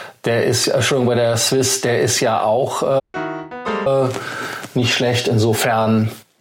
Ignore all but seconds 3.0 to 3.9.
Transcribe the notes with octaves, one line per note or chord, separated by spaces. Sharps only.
D#3 E4 F#4
B3
G3 G#3 A#3 A4 C5 D#6